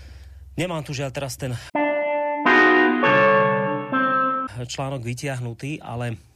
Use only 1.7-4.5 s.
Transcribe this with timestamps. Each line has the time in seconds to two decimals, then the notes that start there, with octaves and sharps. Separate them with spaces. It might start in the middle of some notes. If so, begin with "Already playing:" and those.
1.75 D4
2.45 B3 D#4 F4 F#4 G#4
3.03 C2 G2 D3 A4 C#5
3.92 C4